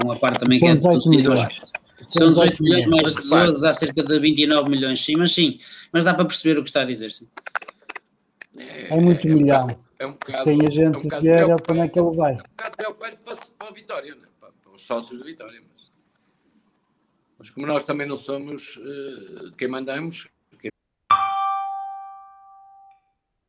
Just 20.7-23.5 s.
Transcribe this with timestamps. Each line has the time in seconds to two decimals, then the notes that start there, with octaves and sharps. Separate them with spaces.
21.11 G5 D6